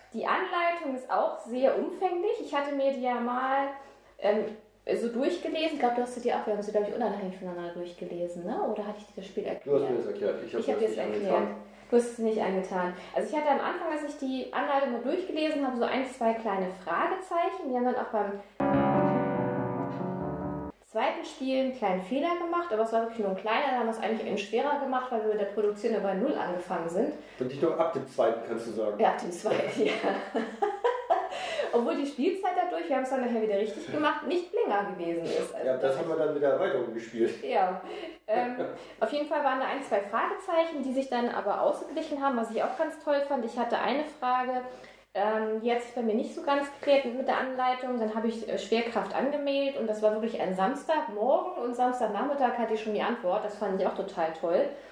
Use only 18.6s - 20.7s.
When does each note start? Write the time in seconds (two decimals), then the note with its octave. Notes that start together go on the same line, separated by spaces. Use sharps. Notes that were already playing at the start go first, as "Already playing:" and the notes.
Already playing: C#2 C#3 G3 C#4
18.73 C#2
18.94 F#3 D4
19.14 B3
19.36 B2
19.58 B2
19.78 C#3
20.00 F#3
20.20 D2
20.41 D2